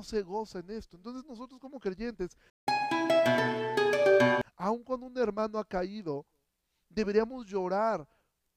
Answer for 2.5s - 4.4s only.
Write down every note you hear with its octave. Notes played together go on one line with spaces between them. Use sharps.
G#5
E4
E5
B2
A4
G#4
D5
G4
B2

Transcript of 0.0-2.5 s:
se goza en esto. Entonces nosotros como creyentes,